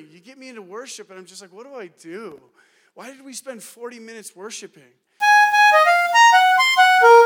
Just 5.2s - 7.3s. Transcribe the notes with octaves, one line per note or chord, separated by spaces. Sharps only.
G#5
G#5
D#5
F5
A#5
F#5
C6
F#5
A#4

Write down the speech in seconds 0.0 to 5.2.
You get me into worship, and I'm just like, what do I do? Why did we spend 40 minutes worshiping?